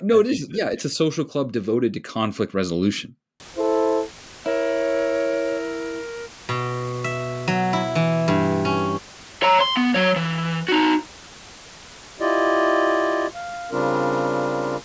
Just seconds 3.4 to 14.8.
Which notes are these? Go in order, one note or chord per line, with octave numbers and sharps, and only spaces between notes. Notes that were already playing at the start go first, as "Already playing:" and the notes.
E4 A4 C5
E4 A#4 C#5
B2
E5
F#3
E4
E3
G2
C#4
C#5 A#5
C6
B3
F#3 C#5
E3
D#4 F#4
E4 F4 G4 D5 D#5
F5
C#3 G3 C4 D4 F4 A#4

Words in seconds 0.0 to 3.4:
No, it is. Yeah, it's a social club devoted to conflict resolution.